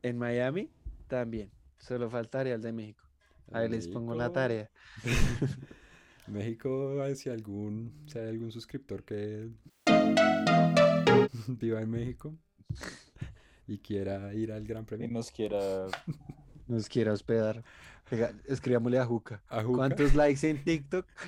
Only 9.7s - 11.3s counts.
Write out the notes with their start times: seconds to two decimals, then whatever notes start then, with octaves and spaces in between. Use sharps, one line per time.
9.87 F3 A3 C4 D#4 D#5 F5
10.17 E5 F#5
10.46 E3 G#3 B3 D#5 F5
10.77 D5 E5
11.07 B2 G3 C4 G#4 A#4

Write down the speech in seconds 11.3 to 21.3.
viva en México y quiera ir al Gran Y Premio. nos quiera. Nos quiere hospedar. Escribámosle a Juca. ¿A Juca? ¿Cuántos likes en TikTok?